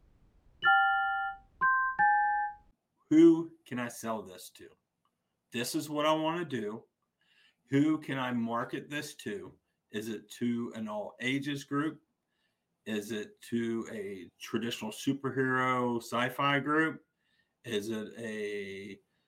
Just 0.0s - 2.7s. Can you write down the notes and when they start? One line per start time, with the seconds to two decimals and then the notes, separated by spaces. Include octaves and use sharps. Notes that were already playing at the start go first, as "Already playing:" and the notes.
0.62 G5 F6 A6 F#7
1.61 C6 G6
1.99 G#5 G6 A6